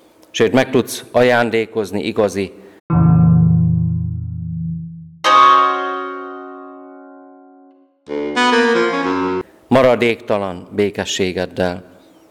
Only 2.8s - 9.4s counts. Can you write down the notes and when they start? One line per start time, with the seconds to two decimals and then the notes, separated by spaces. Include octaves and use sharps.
2.90 F2 A#2 C#3 E3
5.24 C#4 F#4 C5 D#5
8.09 D2
8.36 B3
8.52 A#3
8.75 F3
8.92 C#4
9.04 F#2